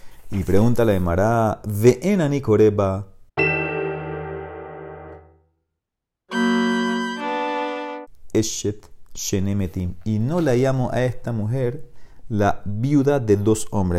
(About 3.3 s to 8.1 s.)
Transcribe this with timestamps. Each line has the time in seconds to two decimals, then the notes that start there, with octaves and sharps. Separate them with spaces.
3.37 E2 D#3 G4 A4 B6 E7
6.31 F#3 A#3 B5 G6
7.19 B3 D4 A5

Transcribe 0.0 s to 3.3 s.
Y pregunta la de Mará, Ve'enani koreba